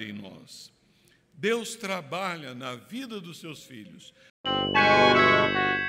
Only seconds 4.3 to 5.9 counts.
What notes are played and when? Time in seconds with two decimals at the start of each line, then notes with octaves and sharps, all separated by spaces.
4.46 G1 C4 F#7
4.75 B2 G#3 G#5 C#6 G6 B6 E7
5.15 E5 G#6 C#7 E7
5.55 F#4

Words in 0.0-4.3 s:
em nós. Deus trabalha na vida dos seus filhos